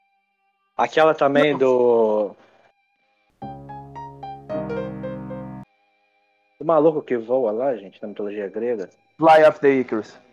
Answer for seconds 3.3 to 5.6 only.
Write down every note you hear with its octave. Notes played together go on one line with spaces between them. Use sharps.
C#2 C#3 G5
G#5
A#5
G5
C2 C3 D#3 D#5
A#4
C5
C5
C5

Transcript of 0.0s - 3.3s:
Aquela também do...